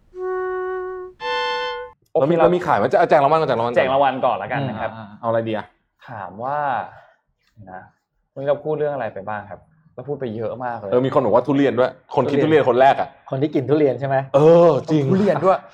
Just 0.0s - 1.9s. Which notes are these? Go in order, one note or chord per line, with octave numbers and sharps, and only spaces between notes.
F#4
B4 A5 C6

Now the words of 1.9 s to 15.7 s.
โอเคเรามีเราเรามีขายไหมันจะแจกรางวัลกันแจกรางวัลแจกรางวัลก่อนแล้วกันนะครับอ่าเอาอะไรดีอะถามว่านะวันนี้เราพูดเรื่องอะไรไปบ้างครับเราพูดไปเยอะมากเลยเออมีคนบอกว่าทุเรียนด้วย คนกินทุทุเรีเรียยนนคนแรกอะคนที่กินทุเรียนใช่ไหมเออจริงทุเรียนด้วย